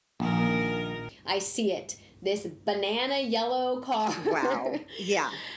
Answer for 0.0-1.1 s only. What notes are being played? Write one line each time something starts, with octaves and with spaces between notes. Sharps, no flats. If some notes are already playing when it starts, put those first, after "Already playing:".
A#1 D#3 A#4